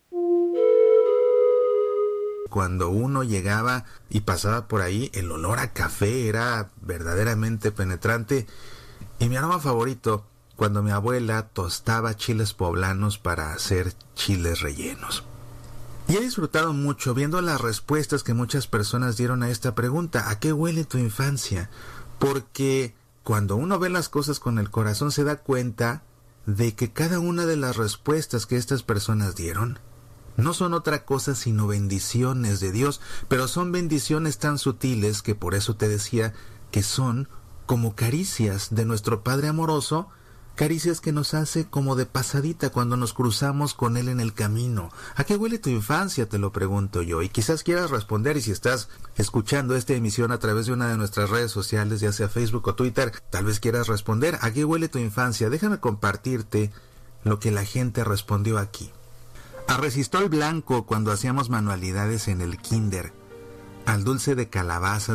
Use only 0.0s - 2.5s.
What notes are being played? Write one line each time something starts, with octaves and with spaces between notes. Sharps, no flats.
F4
A4 B4
G#4